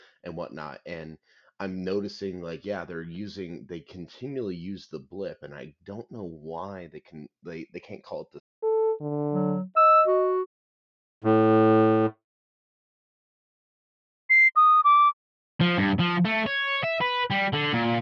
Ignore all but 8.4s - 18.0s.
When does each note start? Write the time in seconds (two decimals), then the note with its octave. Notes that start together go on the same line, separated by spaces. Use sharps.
8.63 A4
9.01 D3
9.33 F#3
9.76 D#5 E6
10.08 F#4
11.24 A2
14.30 C7
14.56 D#6
14.84 D6
15.61 F3
15.78 G2
16.00 F3
16.25 A3
16.47 C#5
16.84 E5
17.02 B4
17.31 G3
17.54 D3
17.73 A#2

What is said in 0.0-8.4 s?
and whatnot, and I'm noticing like yeah, they're using they continually use the blip, and I don't know why they can they they can't call it the